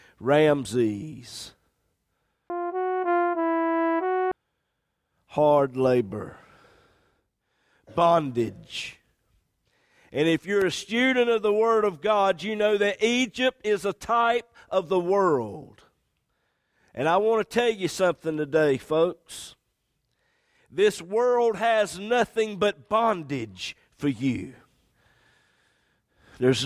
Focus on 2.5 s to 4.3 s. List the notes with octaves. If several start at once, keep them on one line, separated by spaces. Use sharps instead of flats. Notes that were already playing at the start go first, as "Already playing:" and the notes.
Already playing: F4
F#4
F4
E4
F#4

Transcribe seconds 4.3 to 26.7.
Hard labor, bondage. And if you're a student of the Word of God, you know that Egypt is a type of the world. And I want to tell you something today, folks. This world has nothing but bondage for you. There's